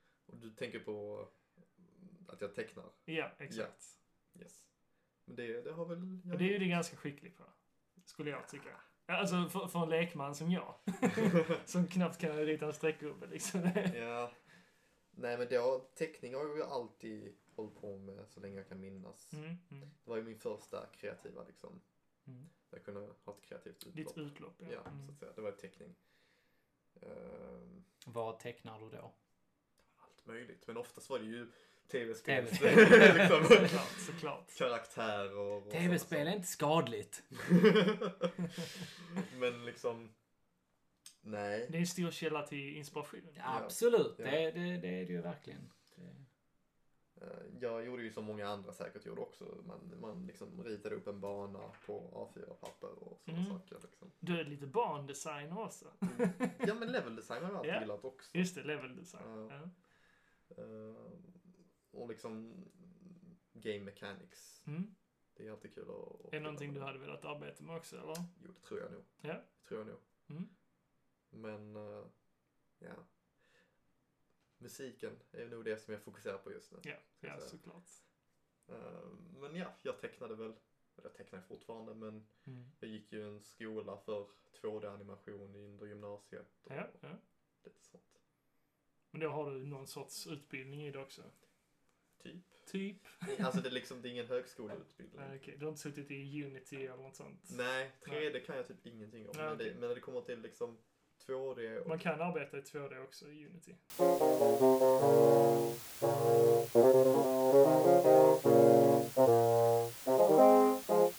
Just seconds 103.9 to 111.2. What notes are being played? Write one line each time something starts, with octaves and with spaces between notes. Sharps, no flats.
C#3 F3
C3 D#3
A#2 C#3
C3
C3
A#2 C#3
A#2 C#3
A#2
C3
C3
C3
A#2 C#3
C3
C#3
C3 D#3
C#3 F3
C3 D#3
A#2 C#3
C3
A#2
C3
F3 G#3
D#3 G3
G#3 C4
F3 G#3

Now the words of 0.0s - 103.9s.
Och du tänker på att jag tecknar? Ja, exakt. Yes. Men det, det har väl jag Och det är ju du ganska skicklig på. Skulle jag tycka. Ja, Alltså för, för en lekman som jag. som knappt kan rita en streckgubbe liksom. Ja. Nej men det har, teckning har jag ju alltid hållit på med så länge jag kan minnas. Mm, mm, Det var ju min första kreativa liksom. mm. Jag kunde ha ett kreativt utlopp. Ditt utlopp, ja. Ja, Mm. så att säga. Det var teckning. Ehm, Vad tecknar du då? Allt möjligt. Men oftast var det ju tv-spel. TV-spel. liksom, Såklart, såklart. karaktärer och TV-spel är inte skadligt. Men liksom... Nej. Det är en stor källa till inspiration. Absolut, Ja. Det, det, det är det ju verkligen. Det, Eh, Jag gjorde ju som många andra säkert gjorde också. Man, man liksom ritade upp en bana på A4-papper och sådana Mm. saker. Liksom. Du är lite barndesigner också. Ja men level design har jag alltid Ja. gillat också. Just det, level design. Ja. Ja. Eh, och liksom game mechanics. Mm. Det är alltid kul att... Är det någonting du hade velat arbeta med också, eller? Jo, det tror jag nog. Ja. Det tror jag nog. Mm. Men, eh, ja. Musiken är nog det som jag fokuserar på just nu. Ja, ja såklart. Eh, men ja, jag tecknade väl, eller jag tecknar fortfarande, men Mm. jag gick ju en skola för 2D-animation under gymnasiet och Ja, ja. lite sånt. Men då har du någon sorts utbildning i det också? Typ. Typ? Alltså det är liksom, det är ingen högskoleutbildning. Nej, okej. Du har inte suttit i Unity eller något sånt? Nej, 3D kan jag typ ingenting om. Nej, men, det, men när det kommer till liksom 2D och... Man kan arbeta i 2D också i Unity?